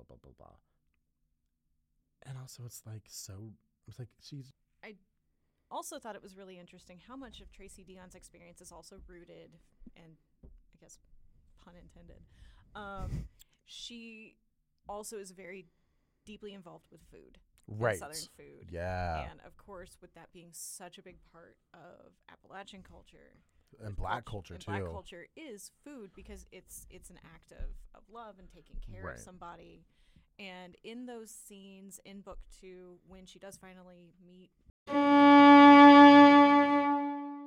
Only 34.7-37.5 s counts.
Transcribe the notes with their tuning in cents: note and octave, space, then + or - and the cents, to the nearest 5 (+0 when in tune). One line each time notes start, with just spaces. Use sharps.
D4 -45